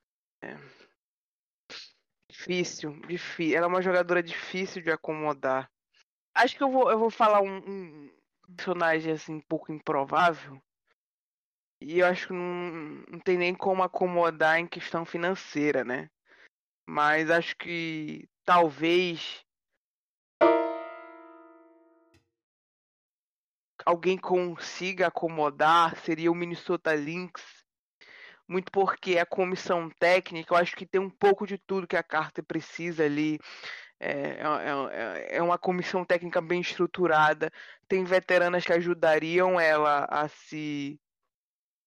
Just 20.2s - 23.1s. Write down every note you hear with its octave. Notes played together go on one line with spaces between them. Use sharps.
E4 F4 A#4 D5 D#5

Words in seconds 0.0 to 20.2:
É. Difícil, difícil. Ela é uma jogadora difícil de acomodar. Acho que eu vou, eu vou falar um, um personagem assim um pouco improvável. E eu acho que não, não tem nem como acomodar em questão financeira, né? Mas acho que talvez